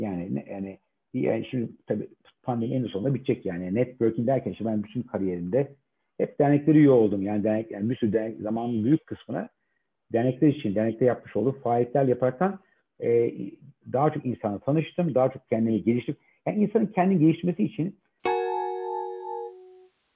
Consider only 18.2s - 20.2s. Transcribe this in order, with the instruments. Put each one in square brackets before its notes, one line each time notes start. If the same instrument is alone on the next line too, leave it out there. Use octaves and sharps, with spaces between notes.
[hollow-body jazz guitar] F#4 [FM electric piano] A#4 G#5 A5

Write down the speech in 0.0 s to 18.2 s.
Yani yani yani şimdi tabii pandemi en sonunda bitecek yani. Networking derken işte ben bütün kariyerimde hep dernekleri üye oldum. Yani dernek, yani bir sürü dernek, zamanın büyük kısmını dernekler için, dernekte yapmış olduğum faaliyetler yaparken e, daha çok insanla tanıştım, daha çok kendimi geliştim. Yani insanın kendini geliştirmesi için